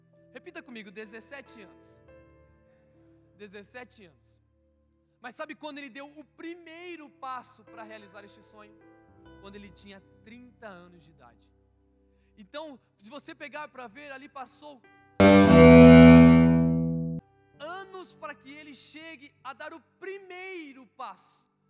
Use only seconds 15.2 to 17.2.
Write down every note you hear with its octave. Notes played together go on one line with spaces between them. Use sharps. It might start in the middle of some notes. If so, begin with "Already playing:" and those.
Already playing: G2 G3
E2 E3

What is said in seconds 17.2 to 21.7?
anos para que ele chegue a dar o primeiro passo,